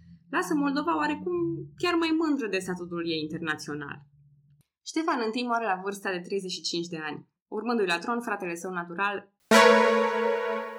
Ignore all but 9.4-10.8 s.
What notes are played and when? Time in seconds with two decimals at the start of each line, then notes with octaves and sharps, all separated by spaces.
9.51 A3 A#4 B4 C#5